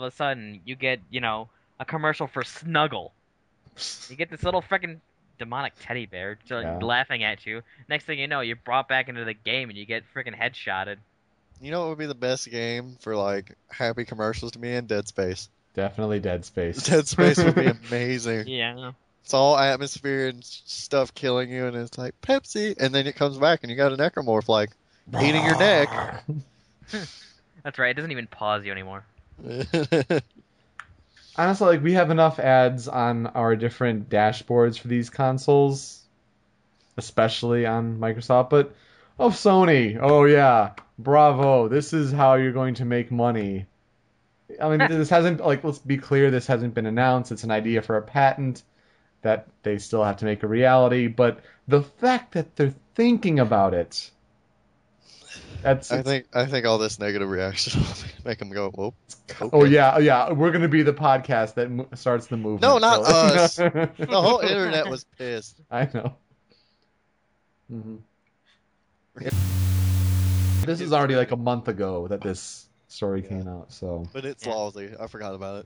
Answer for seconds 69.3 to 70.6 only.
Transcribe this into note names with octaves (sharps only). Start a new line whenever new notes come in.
F#2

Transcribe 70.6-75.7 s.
this is already like a month ago that this story Yeah. came out. So But it's Yeah. lousy. I forgot about